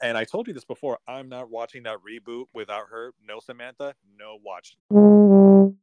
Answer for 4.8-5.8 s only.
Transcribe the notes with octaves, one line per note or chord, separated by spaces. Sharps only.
G#3
G3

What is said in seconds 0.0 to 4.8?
And I told you this before. I'm not watching that reboot without her. No Samantha. No watch.